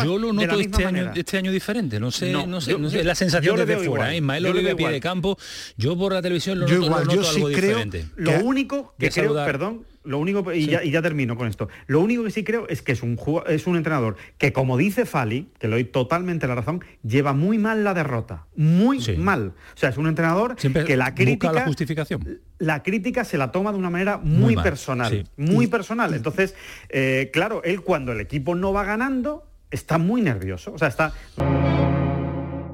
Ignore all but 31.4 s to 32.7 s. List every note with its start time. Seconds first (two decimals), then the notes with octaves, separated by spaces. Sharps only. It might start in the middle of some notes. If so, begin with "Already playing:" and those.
Already playing: E2 C#3 F3
31.63 E4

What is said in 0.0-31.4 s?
Yo lo noto este año, este año diferente, no sé, no, sé, no sé. la sensación desde fuera, ¿eh? Ismael Olive pie de campo. Yo por la televisión lo noto, lo noto algo diferente. Lo único que creo, perdón, lo único, y, ya, termino con esto, lo único que sí creo es que es un, es un entrenador que, como dice Fali, que le doy totalmente la razón, lleva muy mal la derrota, muy mal. O sea, es un entrenador que la crítica... la justificación. La crítica se la toma de una manera muy, personal, muy personal. Entonces, eh, claro, él cuando el equipo no va ganando, está muy nervioso, o sea, está